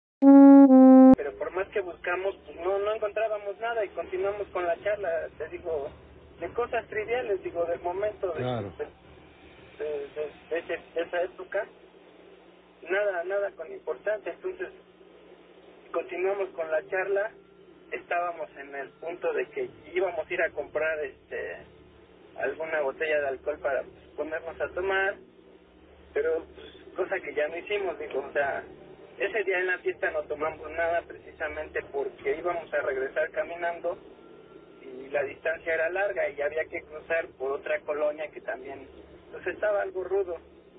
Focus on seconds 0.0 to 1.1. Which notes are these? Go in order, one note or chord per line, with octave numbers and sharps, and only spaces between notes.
C#4
C4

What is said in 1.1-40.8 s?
pero por más que buscamos, pues no, no encontrábamos nada y continuamos con la charla, te digo, de cosas triviales, digo, del momento de, Claro. de, de- de- de ese- de esa época, nada, nada con importancia, entonces continuamos con la charla, estábamos en el punto de que íbamos a ir a comprar este alguna botella de alcohol para pues, ponernos a tomar, pero pues, cosa que ya no hicimos, digo, o sea, ese día en la fiesta no tomamos nada precisamente porque íbamos a regresar caminando y la distancia era larga y había que cruzar por otra colonia que también, pues estaba algo rudo